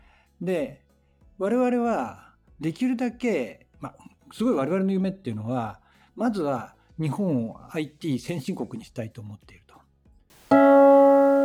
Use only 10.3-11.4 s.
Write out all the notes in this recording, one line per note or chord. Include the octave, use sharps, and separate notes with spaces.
C#4 E5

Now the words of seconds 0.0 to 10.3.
で、我々はできるだけ、まあ、すごい我々の夢っていうのは、まずは日本を IT 先進国にしたいと思っていると。